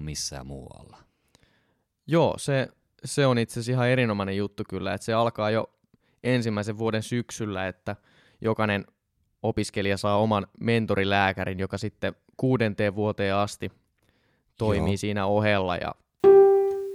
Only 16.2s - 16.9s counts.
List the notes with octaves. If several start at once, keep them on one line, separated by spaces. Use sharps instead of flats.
G4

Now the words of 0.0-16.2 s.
missään muualla. Joo, se, se on itse asiassa ihan erinomainen juttu kyllä, että se alkaa jo ensimmäisen vuoden syksyllä, että jokainen opiskelija saa oman mentorilääkärin, joka sitten kuudenteen vuoteen asti toimii Joo. siinä ohella ja